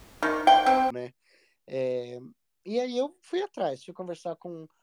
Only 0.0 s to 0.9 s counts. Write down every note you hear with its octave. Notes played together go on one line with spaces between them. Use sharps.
D#3
G5
C4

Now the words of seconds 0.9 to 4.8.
né? É, e aí eu fui atrás, fui conversar com,